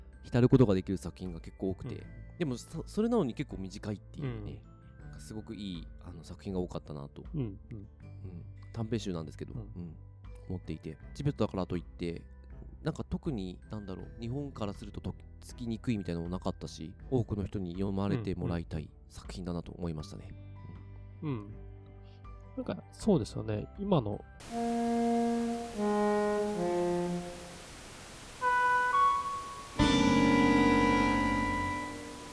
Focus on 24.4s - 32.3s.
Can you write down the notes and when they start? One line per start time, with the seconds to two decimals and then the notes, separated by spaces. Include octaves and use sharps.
24.50 A#3
25.74 G#3
26.54 F3
28.42 B4
28.93 C#6
29.79 F#1 G#2 A3 B3 C#4 D4 A#4 B5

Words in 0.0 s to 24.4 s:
浸ることができる作品が結構多くて、でもそそれなのに結構短いっていうね、なんかすごくいいあの作品が多かったなと、うんうん。うん。短編集なんですけど、うん。うん。思っていて。チベットだからといってなんか特になんだろう日本からするととっつきにくいみたいなのもなかったし多くの人に読まれてもらいたい作品だなと思いましたね。うん。なんか、そうですよね。今の